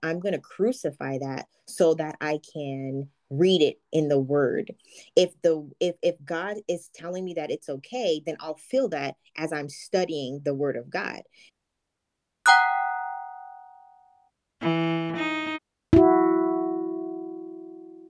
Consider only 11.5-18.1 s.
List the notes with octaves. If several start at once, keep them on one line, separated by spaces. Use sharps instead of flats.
F#5 G5 A#5 D#6 F#6
E3
D#4
E4 F#4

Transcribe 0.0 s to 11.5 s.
I'm going to crucify that so that I can read it in the word. If the if if god is telling me that it's okay then i'll feel that as i'm studying the word of god.